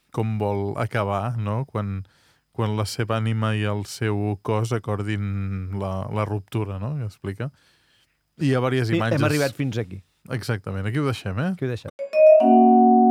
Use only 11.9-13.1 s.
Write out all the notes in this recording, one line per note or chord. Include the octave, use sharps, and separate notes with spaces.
C#5
D#5
E5
A#3 C#4 F#4 F#5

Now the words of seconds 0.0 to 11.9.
com vol acabar, no?, quan, quan la seva ànima i el seu cos acordin la, la ruptura, no?, que explica. I hi ha diverses Sí, imatges. hem arribat fins aquí. Exactament, aquí ho deixem, eh? Aquí ho deixem.